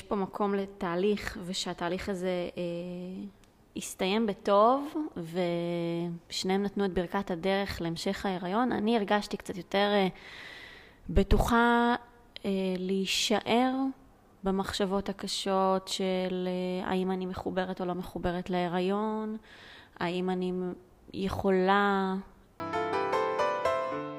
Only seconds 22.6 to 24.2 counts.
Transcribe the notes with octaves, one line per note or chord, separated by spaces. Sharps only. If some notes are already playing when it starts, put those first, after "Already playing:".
Already playing: G2 E3 E4
F4 A4
G4 B4
A4 C5
B4 D5
C5 E5
D3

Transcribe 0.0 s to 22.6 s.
פה מקום לתהליך ושהתהליך הזה אה, הסתיים בטוב ושניהם נתנו את ברכת הדרך להמשך ההיריון, אני הרגשתי קצת יותר אה, בטוחה להישאר במחשבות הקשות של האם אני מחוברת או לא מחוברת להיריון, האם אני יכולה